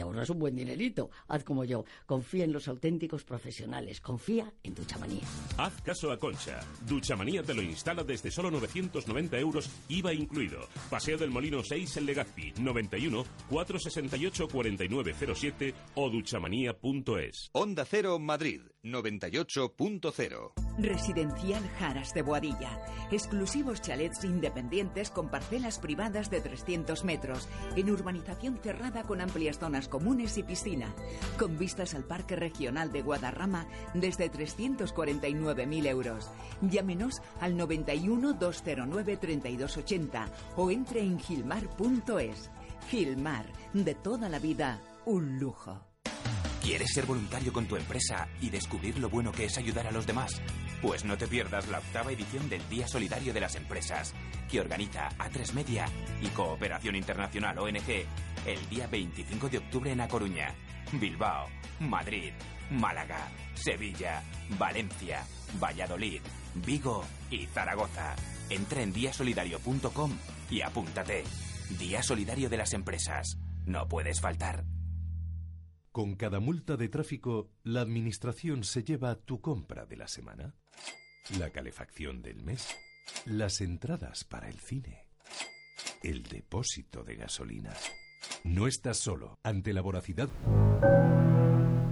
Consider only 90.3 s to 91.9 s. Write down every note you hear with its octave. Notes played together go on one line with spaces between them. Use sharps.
G#1 G#2
B2 E3 C#4 D4 C#5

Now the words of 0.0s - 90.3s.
ahorras un buen dinerito. Haz como yo. Confía en los auténticos profesionales. Confía en Duchamanía. Haz caso a Concha. Duchamanía te lo instala desde solo 990 euros, IVA incluido. Paseo del Molino 6 en Legazpi, 91 468 4907 o duchamanía.es. Onda Cero Madrid, 98.0. Residencial Jaras de Boadilla. Exclusivos chalets independientes con parcelas privadas de 300 metros. En urbanización cerrada con amplias zonas comunes y piscina. Con vistas al Parque Regional de Guadarrama desde 349.000 euros. Llámenos al 91 209 3280 o entre en gilmar.es. Gilmar, de toda la vida, un lujo. ¿Quieres ser voluntario con tu empresa y descubrir lo bueno que es ayudar a los demás? Pues no te pierdas la octava edición del Día Solidario de las Empresas, que organiza A3 Media y Cooperación Internacional ONG el día 25 de octubre en A Coruña, Bilbao, Madrid, Málaga, Sevilla, Valencia, Valladolid, Vigo y Zaragoza. Entra en diasolidario.com y apúntate. Día Solidario de las Empresas. No puedes faltar. Con cada multa de tráfico, la Administración se lleva tu compra de la semana, la calefacción del mes, las entradas para el cine, el depósito de gasolina. No estás solo. Ante la voracidad